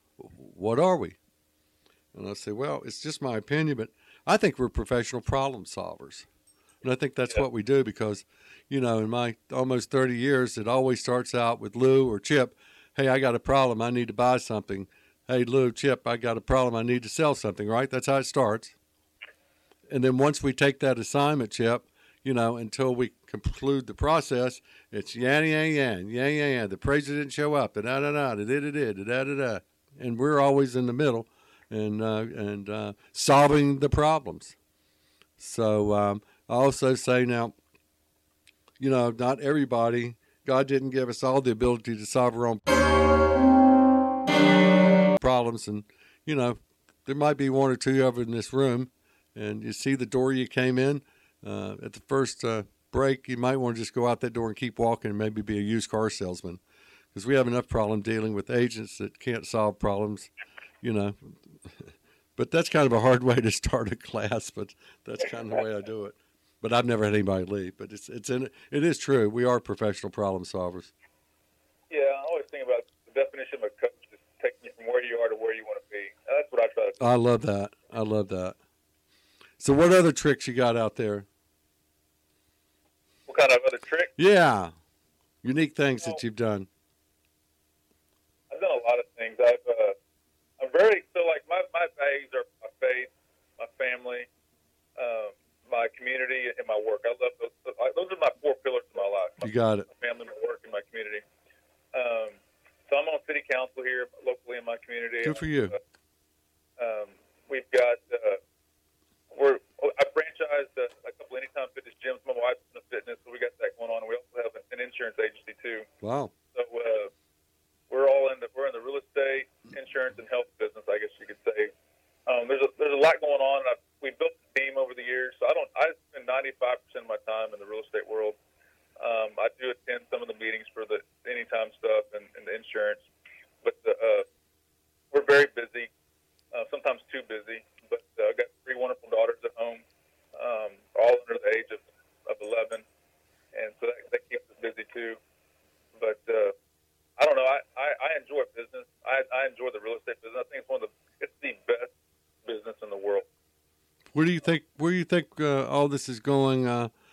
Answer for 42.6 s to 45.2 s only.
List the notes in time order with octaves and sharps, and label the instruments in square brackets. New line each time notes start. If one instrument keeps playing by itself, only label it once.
[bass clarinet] D#2 [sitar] C#4 D#4 C5
[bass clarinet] C4
[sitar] D#3 G3 D4 [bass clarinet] F#3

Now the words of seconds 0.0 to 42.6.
what are we?" And I say, "Well, it's just my opinion, but I think we're professional problem solvers." And I think that's what we do because, you know, in my almost 30 years, it always starts out with Lou or Chip. Hey, I got a problem. I need to buy something. Hey, Lou, Chip, I got a problem. I need to sell something, right? That's how it starts. And then once we take that assignment, Chip, you know, until we conclude the process, it's yan, yan, yan, yan, yan, yan. The president show up, da da da da da da da da da da. And we're always in the middle and, uh, and uh, solving the problems. So, um, I also say now, you know, not everybody, God didn't give us all the ability to solve our own